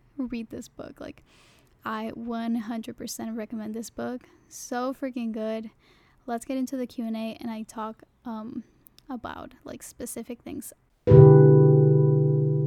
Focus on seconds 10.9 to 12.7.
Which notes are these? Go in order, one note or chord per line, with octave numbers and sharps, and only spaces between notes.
B2 D3 E4 G4 G#4 B4